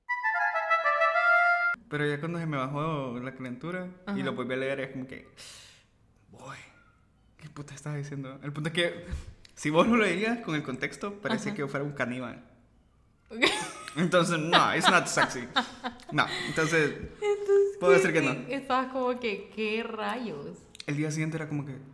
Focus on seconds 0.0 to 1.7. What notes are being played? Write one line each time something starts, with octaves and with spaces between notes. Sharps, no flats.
B5
A5
F5
G#5
E5
E5
D5
E5
F5